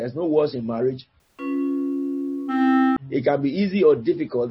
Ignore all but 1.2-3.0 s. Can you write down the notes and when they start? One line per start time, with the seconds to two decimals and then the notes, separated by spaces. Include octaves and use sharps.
1.39 C#4 F4 B4
2.49 C4 E4